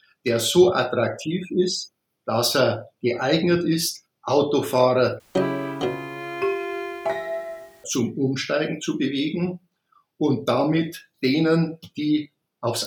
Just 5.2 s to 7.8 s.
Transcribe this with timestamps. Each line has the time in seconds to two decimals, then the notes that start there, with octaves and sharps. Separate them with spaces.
5.35 C#3 F#3 E4 G4 C#5 D#5
5.81 B2 D3 F4
6.42 G4 D#7
7.06 E5 G#5 A#6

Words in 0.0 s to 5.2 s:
der so attraktiv ist, dass er geeignet ist, Autofahrer